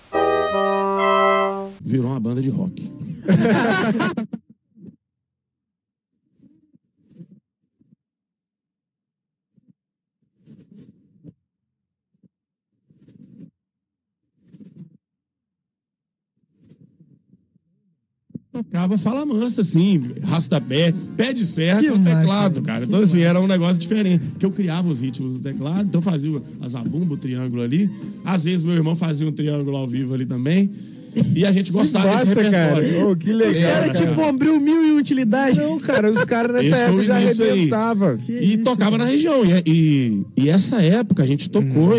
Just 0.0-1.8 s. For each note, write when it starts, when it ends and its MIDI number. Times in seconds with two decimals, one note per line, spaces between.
0.14 0.45 40
0.14 0.45 67
0.14 0.79 75
0.53 1.73 55
0.98 1.46 76
0.98 1.46 84